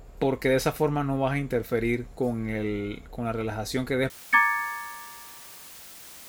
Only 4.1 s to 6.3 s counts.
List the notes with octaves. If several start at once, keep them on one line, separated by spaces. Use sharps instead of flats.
A#5 D6 G#6 A6 C#7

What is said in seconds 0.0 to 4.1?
Porque de esa forma no vas a interferir con, el, con la relajación que debes